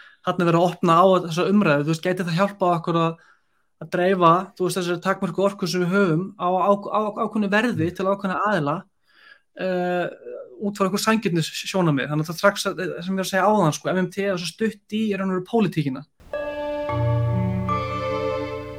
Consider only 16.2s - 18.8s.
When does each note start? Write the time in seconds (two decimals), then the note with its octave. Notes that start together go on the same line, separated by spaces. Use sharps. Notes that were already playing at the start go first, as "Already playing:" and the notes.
16.33 D4 D5
16.89 F2 A#2 A5
17.29 F#3
17.69 D4 A4 C5 D6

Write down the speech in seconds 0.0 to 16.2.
hann er verið að opna á þessa umræðu, þú veist, gæti það hjálpa okkur að, að dreifa, þú veist, þessari takmörku orku sem við höfum á, á, á, ákveðinu verði til ákveðina aðila uh, út frá einhver sangirnis sjónamið, þannig að það strax að- sem við erum að segja áðan, sko, MMT er svo stutt í raun og veru pólitíkina,